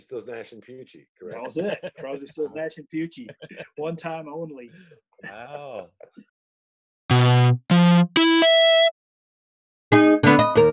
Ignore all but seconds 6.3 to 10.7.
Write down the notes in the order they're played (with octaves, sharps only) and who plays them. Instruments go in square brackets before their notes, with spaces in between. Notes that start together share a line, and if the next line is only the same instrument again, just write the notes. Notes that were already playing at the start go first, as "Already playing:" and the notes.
[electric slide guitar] B2
F3
E4
E5
[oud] D#4 G#4
D3 B3
D#5
D#2 A#4